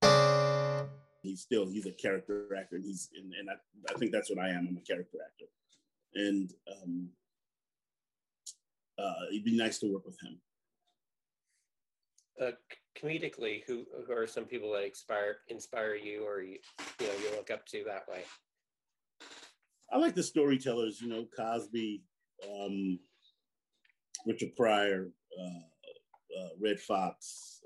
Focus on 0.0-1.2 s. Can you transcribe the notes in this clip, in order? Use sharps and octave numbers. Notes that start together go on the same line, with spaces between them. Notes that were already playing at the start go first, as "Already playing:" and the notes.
C#3 C4 D4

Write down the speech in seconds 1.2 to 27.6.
he's still he's a character actor, and he's and, and I, I think that's what I am. I'm a character actor, and um, uh, it'd be nice to work with him. Uh, comedically, who, who are some people that inspire inspire you, or you, you know you look up to that way? I like the storytellers. You know, Cosby, um, Richard Pryor, uh, uh, Redd Foxx.